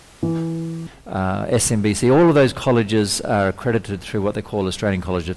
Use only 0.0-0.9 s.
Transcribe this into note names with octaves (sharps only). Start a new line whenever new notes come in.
E3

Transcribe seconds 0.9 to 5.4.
uh, SMBC, all of those colleges are accredited through what they call Australian College of